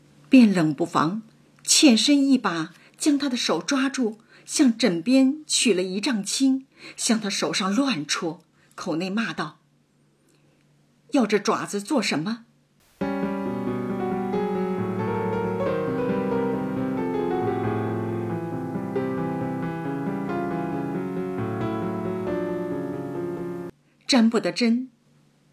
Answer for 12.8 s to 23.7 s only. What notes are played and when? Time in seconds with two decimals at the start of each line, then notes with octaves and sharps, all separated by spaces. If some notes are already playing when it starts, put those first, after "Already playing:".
13.01 G3 C#4
13.23 G3
13.46 B2
13.67 B2
13.90 G3
14.00 F#4
14.11 G3
14.33 F#3 G#4
14.55 F#3
14.78 A2
14.99 A2 A4
15.08 A#4
15.14 A4
15.21 F#3
15.33 A#4
15.44 F#3
15.60 C#5
15.66 D#3 C5
15.87 C3
15.98 B4
16.09 G3
16.31 C3 A#4
16.53 D#3
16.76 C3
16.97 F3 A4
17.14 G#4
17.19 F3
17.31 F#4
17.42 A2
17.47 G4
17.63 A2 G#4
17.86 F3
18.09 F3
18.30 E3
18.52 C3
18.75 G3
18.96 C3 G4
19.18 E3
19.41 C3
19.62 E3
19.85 C#3
20.06 G3
20.28 C#3 F4
20.51 E3
20.72 C#3
20.95 F#3
21.16 F#3
21.38 A2
21.60 A2 E4
21.82 F#3
22.05 F#3
22.27 F3 D4
22.48 F3
22.71 C#3
22.93 C#3
23.15 F3
23.37 F3